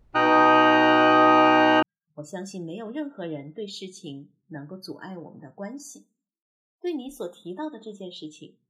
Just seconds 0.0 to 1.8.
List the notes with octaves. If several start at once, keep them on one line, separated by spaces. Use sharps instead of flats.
B2 D#4 G5 A#5 D#6 F#6